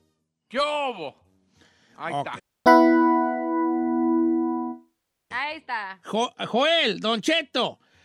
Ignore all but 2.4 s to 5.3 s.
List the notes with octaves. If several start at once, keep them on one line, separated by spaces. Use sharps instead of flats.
B3 E4 F#5 B5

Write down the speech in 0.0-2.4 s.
¿Qué hubo? Ahí está.